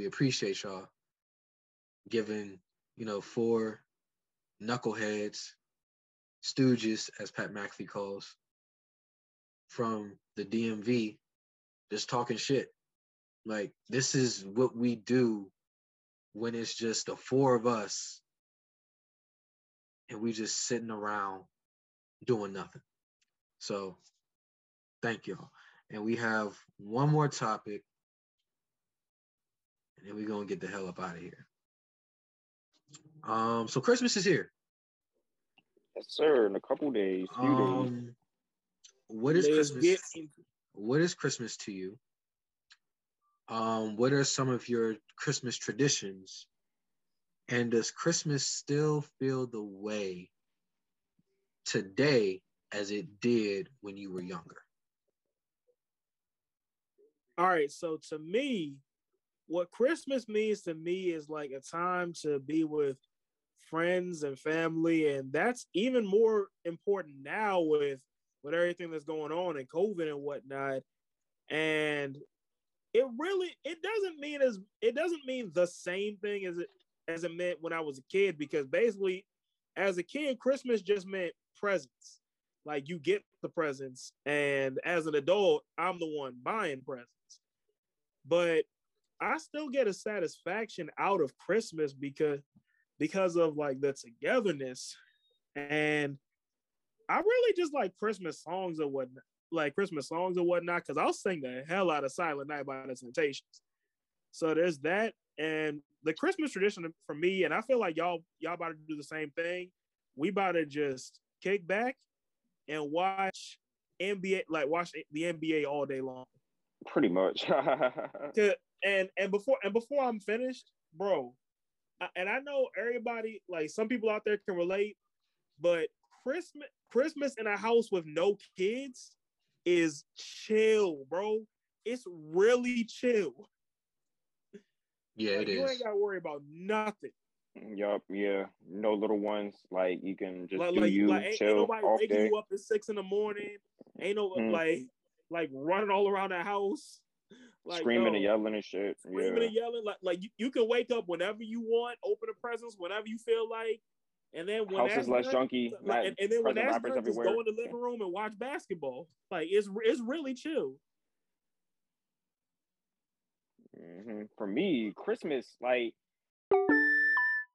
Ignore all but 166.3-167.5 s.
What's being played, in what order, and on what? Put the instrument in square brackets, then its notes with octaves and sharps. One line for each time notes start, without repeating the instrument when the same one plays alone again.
[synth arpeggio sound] G4 F#5
[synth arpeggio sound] D4 A4 [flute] A6
[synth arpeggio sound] B5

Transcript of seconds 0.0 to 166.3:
we appreciate y'all giving, you know, four knuckleheads, stooges, as Pat McAfee calls, from the DMV, just talking shit. Like this is what we do when it's just the four of us and we just sitting around doing nothing. So thank y'all. And we have one more topic, and then we're gonna get the hell up out of here. Um, so Christmas is here. Yes, sir. In a couple days, few um, days. What is Christmas? What is Christmas to you? Um, what are some of your Christmas traditions? And does Christmas still feel the way today as it did when you were younger? All right. So to me, what Christmas means to me is like a time to be with friends and family. And that's even more important now with with everything that's going on and COVID and whatnot. And it really it doesn't mean as it doesn't mean the same thing as it as it meant when I was a kid because basically, as a kid, Christmas just meant presents. Like you get the presents, and as an adult, I'm the one buying presents. But I still get a satisfaction out of Christmas because because of like the togetherness, and I really just like Christmas songs or whatnot, like Christmas songs or whatnot, because I'll sing the hell out of Silent Night by the Temptations. So there's that, and the Christmas tradition for me, and I feel like y'all y'all about to do the same thing. We about to just kick back and watch NBA, like watch the NBA all day long. Pretty much. and and before and before I'm finished, bro, and I know everybody, like some people out there can relate, but Christmas Christmas in a house with no kids is chill, bro. It's really chill. Yeah, like, it you is. ain't got to worry about nothing. Yup, yeah. No little ones. Like you can just like, do like, you like, ain't, chill ain't nobody waking day. you up at six in the morning. Ain't no mm. like like running all around the house. Like, screaming and yelling and shit. Screaming yeah. and yelling. Like like you, you can wake up whenever you want, open the presents whenever you feel like. And then when house is less done, junky, like, and, and, then when that's done, just go in the living room and watch basketball. Like it's it's really chill. Mm-hmm. For me, Christmas, like